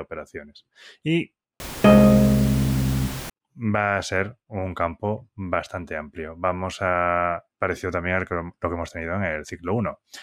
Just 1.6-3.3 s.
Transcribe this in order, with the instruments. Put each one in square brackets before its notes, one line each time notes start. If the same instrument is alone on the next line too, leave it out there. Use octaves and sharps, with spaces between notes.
[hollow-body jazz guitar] C2 G#3 D#5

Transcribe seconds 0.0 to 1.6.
operaciones. Y